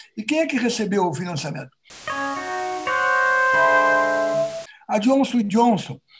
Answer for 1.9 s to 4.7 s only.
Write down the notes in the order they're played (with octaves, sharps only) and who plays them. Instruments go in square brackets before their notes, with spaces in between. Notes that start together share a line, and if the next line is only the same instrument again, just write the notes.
[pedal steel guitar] C#4 C#5 D#5
D#4 F#4
[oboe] C5 [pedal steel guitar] C#5 D#5 F#5
[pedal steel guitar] D3 G#3 B5 [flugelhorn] E5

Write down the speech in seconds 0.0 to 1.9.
E quem é que recebeu o financiamento?